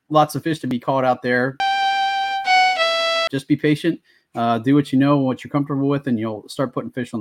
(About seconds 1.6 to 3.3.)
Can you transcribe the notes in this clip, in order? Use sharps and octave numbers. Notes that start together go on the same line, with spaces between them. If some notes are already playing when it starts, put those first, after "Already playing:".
Already playing: G5
F#5
E5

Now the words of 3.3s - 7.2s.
Just be patient. Uh, do what you know, what you're comfortable with, and you'll start putting fish on